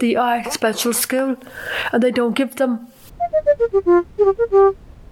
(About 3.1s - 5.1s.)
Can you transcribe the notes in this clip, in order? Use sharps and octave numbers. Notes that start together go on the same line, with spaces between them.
F5
D#5
D5
A#4
G4
F4
G#4
G4
A#4
G4